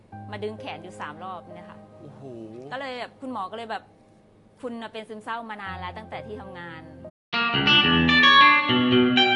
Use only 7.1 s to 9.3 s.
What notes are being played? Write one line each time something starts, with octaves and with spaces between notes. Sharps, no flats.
A#3
C#2
D4
E2
D5
C#5
D4
B2
B2
G5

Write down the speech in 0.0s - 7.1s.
มาดึงแขนอยู่สามรอบเนี่ยค่ะ โอ้โหก็เลยแบบคุณหมอก็เลยแบบคุณน่ะเป็นซึมเศร้ามานานแล้วตั้งแต่ที่ทำงาน